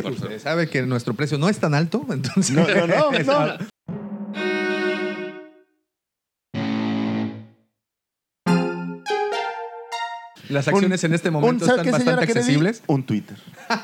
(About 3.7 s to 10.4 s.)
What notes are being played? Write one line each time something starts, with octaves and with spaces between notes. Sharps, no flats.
E3 G3 G#3
D#4 F#4
A2 C#4
F3 C4 G#4 A5 F6 D#7
G#4 G5 G#5
A#4 F5 G5 A5
F5 A#5